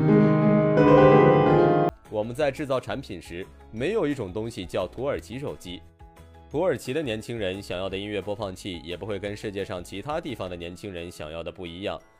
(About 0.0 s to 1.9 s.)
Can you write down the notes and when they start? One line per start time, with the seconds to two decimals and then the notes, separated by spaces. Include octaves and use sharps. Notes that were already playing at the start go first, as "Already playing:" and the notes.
Already playing: C3 D#3 D#4
0.08 G#3
0.42 G#3
0.77 D3 B4
0.88 C5
0.97 G4 B4
1.11 F3 G#4 C5
1.46 D#3 F4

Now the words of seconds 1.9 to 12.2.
我们在制造产品时，没有一种东西叫土耳其手机。土耳其的年轻人想要的音乐播放器也不会跟世界上其他地方的年轻人想要的不一样。